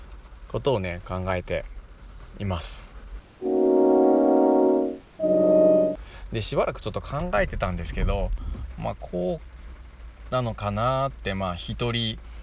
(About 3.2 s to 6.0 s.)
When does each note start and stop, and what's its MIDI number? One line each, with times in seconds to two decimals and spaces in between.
3.42 4.93 58
3.42 4.93 59
3.42 4.93 61
3.42 4.93 63
3.42 4.93 66
5.21 5.93 37
5.21 5.93 43
5.21 5.93 54
5.21 5.93 62
5.21 5.93 63
5.21 5.93 75